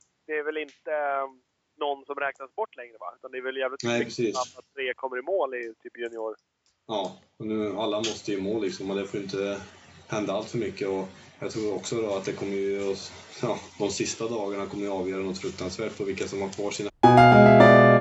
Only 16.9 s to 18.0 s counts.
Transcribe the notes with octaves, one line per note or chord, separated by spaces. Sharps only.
B2 G#5
F5
G#3 F5
E5
B2 D5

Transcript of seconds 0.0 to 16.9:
det är väl inte eh, någon som räknas bort längre va? Utan det är väl jävligt Nej, precis. att tre kommer i mål i typ junior. Ja, och nu, alla måste ju i mål liksom och det får inte hända allt för mycket. Och jag tror också då att det kommer ju... Ja, de sista dagarna kommer ju avgöra något fruktansvärt på vilka som har kvar sina